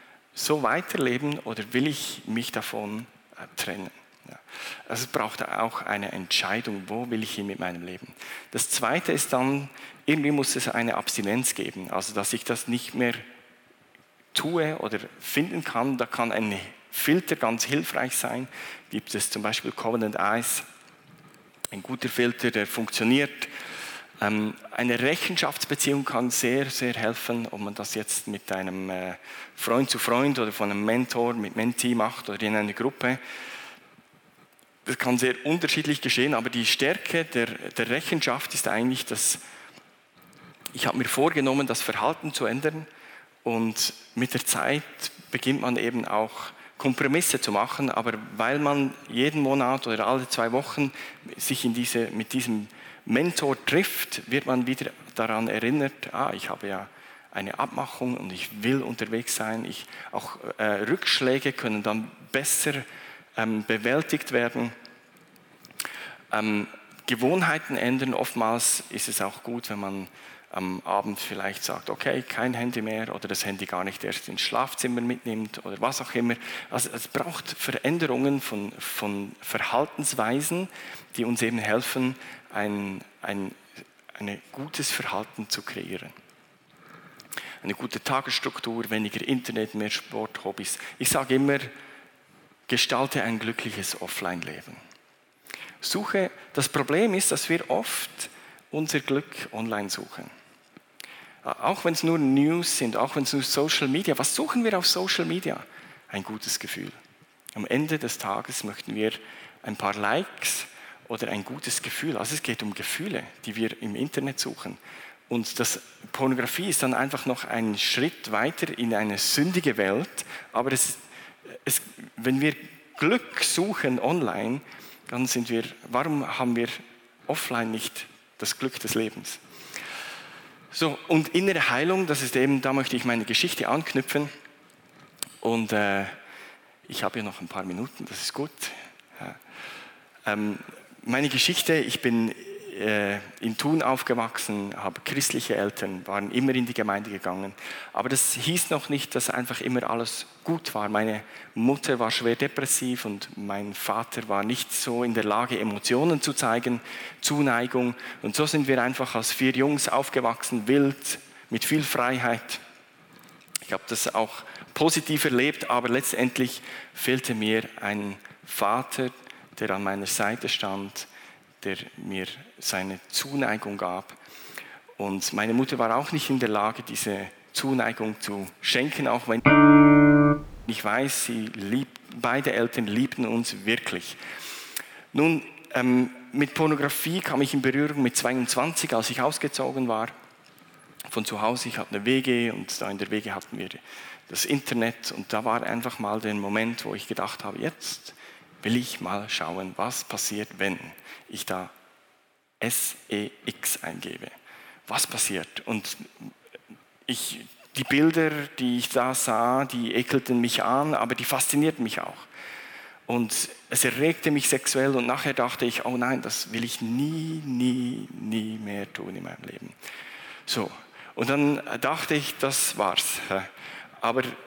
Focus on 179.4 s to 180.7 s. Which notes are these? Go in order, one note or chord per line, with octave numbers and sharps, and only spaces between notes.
D3 D4 D#4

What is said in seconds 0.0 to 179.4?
so weiterleben oder will ich mich davon äh, trennen? Ja. Also es braucht auch eine Entscheidung, wo will ich hin mit meinem Leben. Das Zweite ist dann, irgendwie muss es eine Abstinenz geben, also dass ich das nicht mehr tue oder finden kann. Da kann ein Filter ganz hilfreich sein. Gibt es zum Beispiel Covenant Eyes, ein guter Filter, der funktioniert eine Rechenschaftsbeziehung kann sehr, sehr helfen, ob man das jetzt mit einem äh, Freund zu Freund oder von einem Mentor mit Mentee macht oder in einer Gruppe. Das kann sehr unterschiedlich geschehen, aber die Stärke der, der Rechenschaft ist eigentlich, dass ich habe mir vorgenommen, das Verhalten zu ändern und mit der Zeit beginnt man eben auch Kompromisse zu machen, aber weil man jeden Monat oder alle zwei Wochen sich in diese, mit diesem Mentor trifft, wird man wieder daran erinnert, ah, ich habe ja eine Abmachung und ich will unterwegs sein. Ich, auch äh, Rückschläge können dann besser ähm, bewältigt werden. Ähm, Gewohnheiten ändern. Oftmals ist es auch gut, wenn man am Abend vielleicht sagt, okay, kein Handy mehr oder das Handy gar nicht erst ins Schlafzimmer mitnimmt oder was auch immer. Also es braucht Veränderungen von, von Verhaltensweisen, die uns eben helfen, ein, ein, ein gutes Verhalten zu kreieren. Eine gute Tagesstruktur, weniger Internet, mehr Sport, Hobbys. Ich sage immer, gestalte ein glückliches Offline-Leben. Suche, das Problem ist, dass wir oft unser Glück online suchen. Auch wenn es nur News sind, auch wenn es nur Social Media, was suchen wir auf Social Media? Ein gutes Gefühl. Am Ende des Tages möchten wir ein paar Likes oder ein gutes Gefühl. Also es geht um Gefühle, die wir im Internet suchen. Und das Pornografie ist dann einfach noch ein Schritt weiter in eine sündige Welt. Aber es, es, wenn wir Glück suchen online, dann sind wir, warum haben wir offline nicht das Glück des Lebens? So, und innere Heilung, das ist eben, da möchte ich meine Geschichte anknüpfen. Und äh, ich habe ja noch ein paar Minuten, das ist gut. Ähm, meine Geschichte, ich bin äh, in Thun aufgewachsen, habe christliche Eltern, waren immer in die Gemeinde gegangen. Aber das hieß noch nicht, dass einfach immer alles gut war. Meine Mutter war schwer depressiv und mein Vater war nicht so in der Lage, Emotionen zu zeigen, Zuneigung. Und so sind wir einfach als vier Jungs aufgewachsen, wild, mit viel Freiheit. Ich habe das auch positiv erlebt, aber letztendlich fehlte mir ein Vater, der an meiner Seite stand, der mir seine Zuneigung gab. Und meine Mutter war auch nicht in der Lage, diese Zuneigung zu schenken, auch wenn